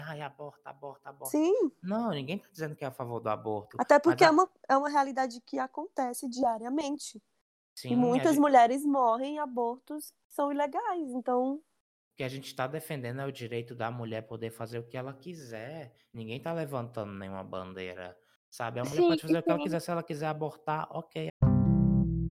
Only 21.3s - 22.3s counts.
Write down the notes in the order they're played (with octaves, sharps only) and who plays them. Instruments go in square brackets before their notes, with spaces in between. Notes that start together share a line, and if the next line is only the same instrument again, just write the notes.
[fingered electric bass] C#2 G2 B3 [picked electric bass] C3 G3
[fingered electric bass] B1 E3